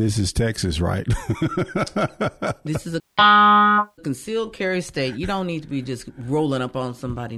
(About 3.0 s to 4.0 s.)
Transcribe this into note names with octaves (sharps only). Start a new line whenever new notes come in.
G#3